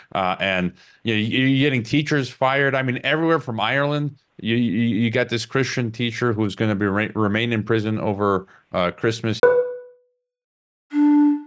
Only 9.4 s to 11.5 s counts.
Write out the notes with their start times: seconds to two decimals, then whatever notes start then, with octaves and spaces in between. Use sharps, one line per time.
9.43 B4
10.92 D4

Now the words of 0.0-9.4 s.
Uh, and you know, you're getting teachers fired. I mean, everywhere from Ireland, you you, you got this Christian teacher who's going to be re- remain in prison over uh, Christmas.